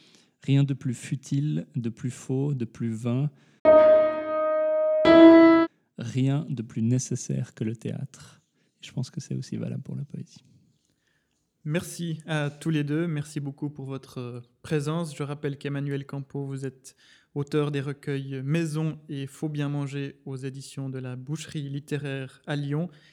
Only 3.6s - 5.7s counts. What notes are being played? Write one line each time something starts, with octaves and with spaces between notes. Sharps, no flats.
D#4
E4